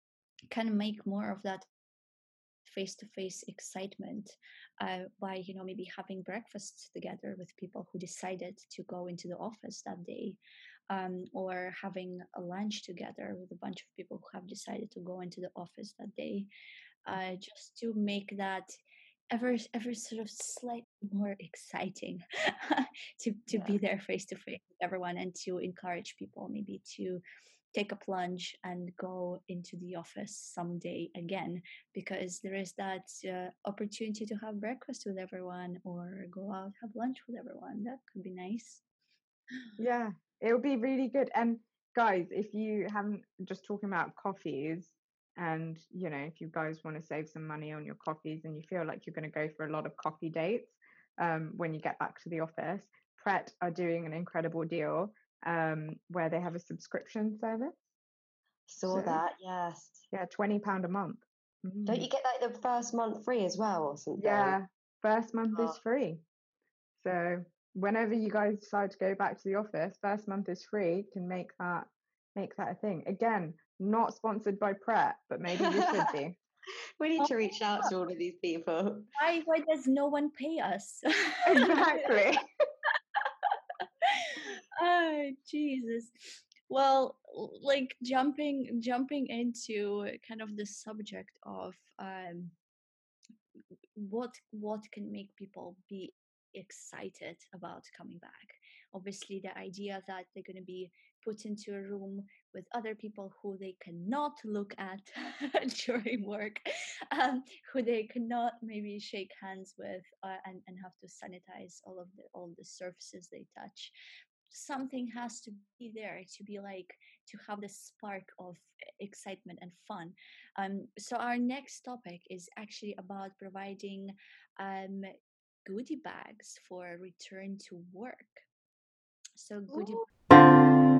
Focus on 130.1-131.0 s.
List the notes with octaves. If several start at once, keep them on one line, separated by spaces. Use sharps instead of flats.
D3 C4 F4